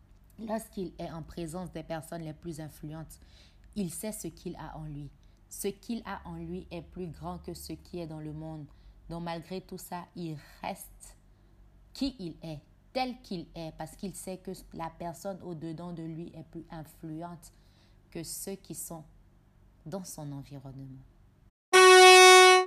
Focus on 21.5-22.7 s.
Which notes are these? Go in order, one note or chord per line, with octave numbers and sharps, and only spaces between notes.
F#4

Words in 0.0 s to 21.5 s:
Lorsqu'il est en présence des personnes les plus influentes, il sait ce qu'il a en lui. Ce qu'il a en lui est plus grand que ce qui est dans le monde. Donc malgré tout ça, il reste qui il est, tel qu'il est, parce qu'il sait que la personne au-dedans de lui est plus influente que ceux qui sont dans son environnement.